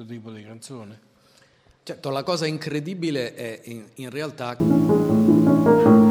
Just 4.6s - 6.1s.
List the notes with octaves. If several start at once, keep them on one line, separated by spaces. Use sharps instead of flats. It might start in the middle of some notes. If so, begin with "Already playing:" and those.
Already playing: A2 E3 G#3
C#4
G#3
A2
E3
C#4
A#3
A2